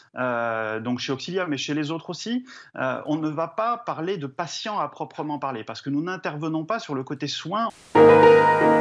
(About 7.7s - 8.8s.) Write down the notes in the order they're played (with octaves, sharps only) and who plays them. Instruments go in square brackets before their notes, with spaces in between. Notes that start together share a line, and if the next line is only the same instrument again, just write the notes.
[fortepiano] G#2 D#3 A#3 A#4
B4
A#4
D#3 A#3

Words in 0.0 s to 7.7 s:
euh, donc chez Auxilia, mais chez les autres aussi, euh, on ne va pas parler de patients à proprement parler, parce que nous n'intervenons pas sur le côté soins.